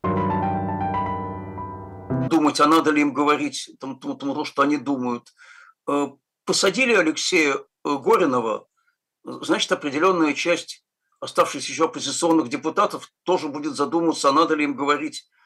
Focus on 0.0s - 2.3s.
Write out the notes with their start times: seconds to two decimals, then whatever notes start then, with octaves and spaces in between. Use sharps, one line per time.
0.04 G2 D#3 F#3 C6
0.17 B5
0.30 A5
0.42 G5
0.55 G5
0.68 A5
0.81 G5
0.94 B5
1.06 B5
1.58 B5
2.10 C3 E3 B3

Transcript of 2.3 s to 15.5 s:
думать, а надо ли им говорить там, то, то, что они думают. Э, посадили Алексея э, Горинова, значит, определенная часть оставшихся еще оппозиционных депутатов тоже будет задумываться, а надо ли им говорить